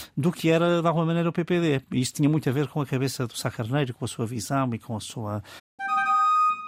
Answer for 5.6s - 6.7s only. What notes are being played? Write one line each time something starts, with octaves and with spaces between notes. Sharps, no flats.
G5
D#6
G5
D#6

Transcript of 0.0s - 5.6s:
do que era de alguma maneira o PPD. E isso tinha muito a ver com a cabeça do Sá Carneiro, com a sua visão e com a sua